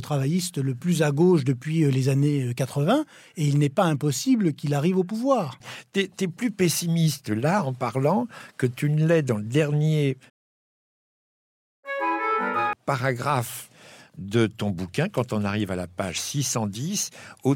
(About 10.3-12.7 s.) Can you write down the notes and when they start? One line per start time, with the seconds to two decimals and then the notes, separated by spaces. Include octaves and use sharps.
11.86 C#5
12.00 E4 G#4 G#5 B5
12.18 A4
12.39 G3 B3 A#4 B4
12.54 A#2 G#5 D#6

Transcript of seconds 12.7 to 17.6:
paragraphe de ton bouquin, quand on arrive à la page 610, au